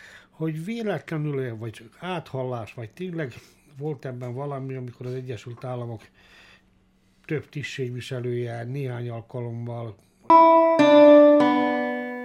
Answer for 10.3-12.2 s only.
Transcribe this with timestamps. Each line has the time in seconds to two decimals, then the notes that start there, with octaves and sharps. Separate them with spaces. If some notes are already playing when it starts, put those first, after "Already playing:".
Already playing: E4
10.79 D4
11.40 B3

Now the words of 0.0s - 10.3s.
hogy véletlenül, vagy áthallás, vagy tényleg volt ebben valami, amikor az Egyesült Államok több tisztségviselője néhány alkalommal